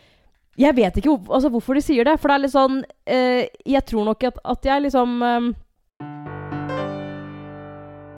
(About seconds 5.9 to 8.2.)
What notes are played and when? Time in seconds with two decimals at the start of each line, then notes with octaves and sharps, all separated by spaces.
6.00 D3
6.26 G1
6.52 D3
6.69 C5
6.77 G3 D5